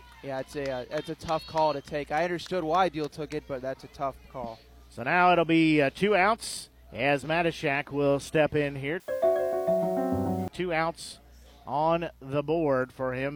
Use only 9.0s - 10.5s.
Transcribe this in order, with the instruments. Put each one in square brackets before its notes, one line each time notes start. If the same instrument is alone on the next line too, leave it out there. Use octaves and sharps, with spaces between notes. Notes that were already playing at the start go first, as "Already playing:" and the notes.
[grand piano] C5 [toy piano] D5
[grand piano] F#4 [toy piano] E5
[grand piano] C5 [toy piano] D5
[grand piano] F#4
[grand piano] F#3 [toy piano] E5
[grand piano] F#3
C4
G2
F#3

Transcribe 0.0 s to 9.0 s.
yeah, it's a uh, it's a tough call to take. I understood why Deal took it, but that's a tough call. So now it'll be uh, two outs as Matashak will step in here.